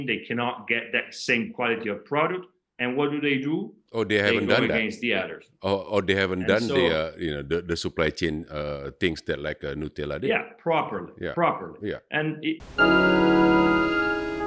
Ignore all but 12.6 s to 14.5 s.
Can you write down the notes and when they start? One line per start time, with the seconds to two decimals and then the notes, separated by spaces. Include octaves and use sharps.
12.78 D2 F#3 C#4 D#4 E4 G#4 B4 F6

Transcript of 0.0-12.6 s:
they cannot get that same quality of product and what do they do oh, they they haven't go done that. against the others Or, or they haven't And done the uh, you know the, the supply chain uh, things that like uh, Nutella did. yeah properly Yeah. properly Yeah. and it,